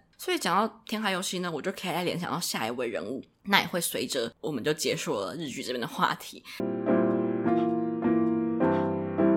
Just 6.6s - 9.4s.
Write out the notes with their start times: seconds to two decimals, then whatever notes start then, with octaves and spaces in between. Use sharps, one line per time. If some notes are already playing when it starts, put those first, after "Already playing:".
Already playing: A#2 G3 C4 E4
6.86 A#2 G3 C4 E4
7.44 E3 A#3 F4
8.02 E3 A#3 F4
8.60 G2 E3 G3 C4 E4
9.18 E3 G3 C4 E4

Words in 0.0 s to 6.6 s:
所以讲到天海佑希呢，我就可以联想到下一位人物，那也会随着我们就结束了日剧这边的话题。